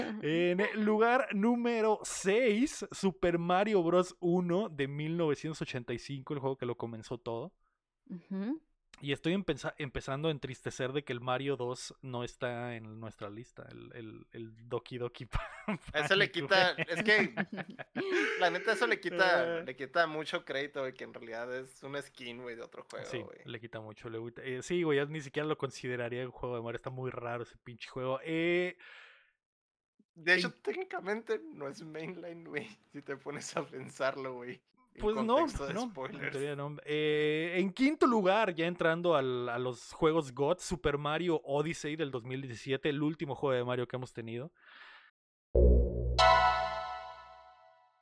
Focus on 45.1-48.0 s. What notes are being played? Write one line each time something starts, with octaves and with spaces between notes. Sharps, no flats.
B1
E5 F#5 A5 B5 C6 E6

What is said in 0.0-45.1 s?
En el lugar número 6, Super Mario Bros. 1 de 1985, el juego que lo comenzó todo. Ujú. Y estoy empeza- empezando a entristecer de que el Mario 2 no está en nuestra lista, el, el, el Doki Doki Eso le quita, es que la neta eso le quita, le quita mucho crédito, güey, que en realidad es un skin, güey, de otro juego, Sí, güey. le quita mucho. Le quita- eh, sí, güey, ya ni siquiera lo consideraría un juego de Mario. Está muy raro ese pinche juego. Eh, De hecho, técnicamente no es mainline, güey, si te pones a pensarlo, güey. Pues no, no, en spoilers. teoría no. Eh, en quinto lugar, ya entrando al- a los juegos God, Super Mario Odyssey del 2017, el último juego de Mario que hemos tenido.